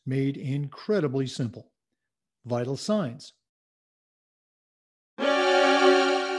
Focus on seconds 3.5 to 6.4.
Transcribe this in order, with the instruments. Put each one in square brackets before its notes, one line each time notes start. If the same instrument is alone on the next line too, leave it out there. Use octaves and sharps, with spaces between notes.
[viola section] C#4 D5 [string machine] F#4 G5 F6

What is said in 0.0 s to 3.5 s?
made incredibly simple. Vital Signs,